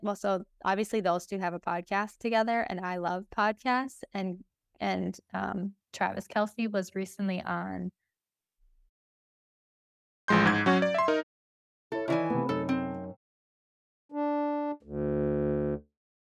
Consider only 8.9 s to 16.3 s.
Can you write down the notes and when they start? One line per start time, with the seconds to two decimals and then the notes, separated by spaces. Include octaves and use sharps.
10.28 A1 F3 G#3 C6 G6
10.46 G#2 G#6
10.66 F#3 C#4 F#4
10.82 D5
10.94 E5 C6
11.08 D#4 A#4
11.92 E4 A4 C#5
12.08 D#3 E3 E4 C#5 D5 G#5
12.30 C3 A3 B3
12.49 F#2 D#4 A4
12.69 C4
14.12 D4
14.83 D2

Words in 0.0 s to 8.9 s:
Well, so obviously those two have a podcast together, and I love podcasts. And and um, Travis Kelce was recently on